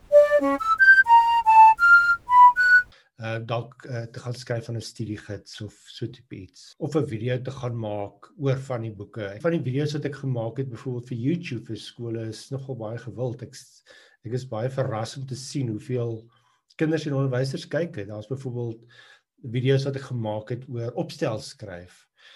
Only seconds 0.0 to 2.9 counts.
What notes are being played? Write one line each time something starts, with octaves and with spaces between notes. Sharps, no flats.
D5
C#4
E6
G6
A#5
A5
F6
B5
F#6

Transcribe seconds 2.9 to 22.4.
Uh dalk uh, te gaan skryf van 'n studiegids of so tipe iets of 'n video te gaan maak oor van die boeke. Van die video's wat ek gemaak het byvoorbeeld vir YouTube vir skole is nogal baie gewild. Ek ek is baie verras om te sien hoeveel kinders en onderwysers kyk. Daar's byvoorbeeld video's wat ek gemaak het oor opstel skryf.